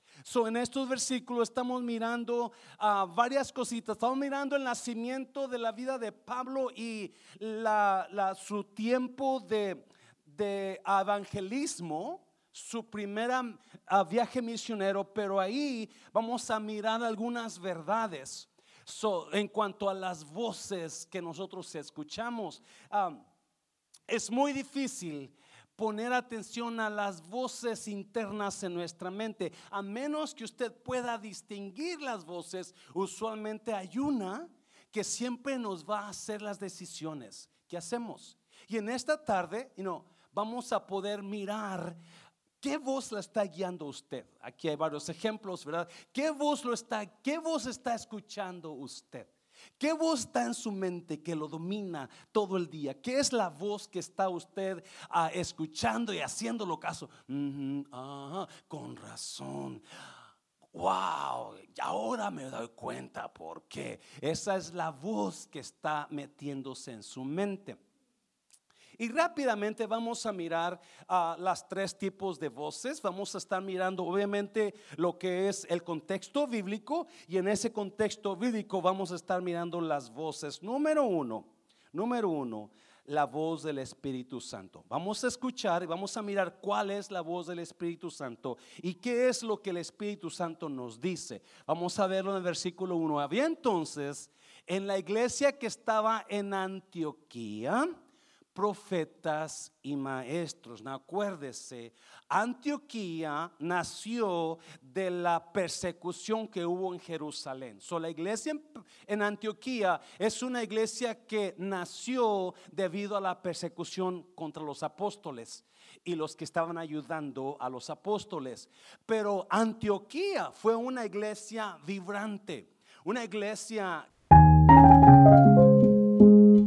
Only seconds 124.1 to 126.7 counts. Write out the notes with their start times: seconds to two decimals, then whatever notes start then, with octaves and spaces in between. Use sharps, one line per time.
124.31 D#2 G#5
124.69 C#4 A#5
124.76 G#5
124.84 G5
124.90 G#5
125.02 G#5
125.07 C#3 G5
125.26 D#5
125.32 F5
125.45 G#3
125.57 C5
125.82 G#3
126.20 G#3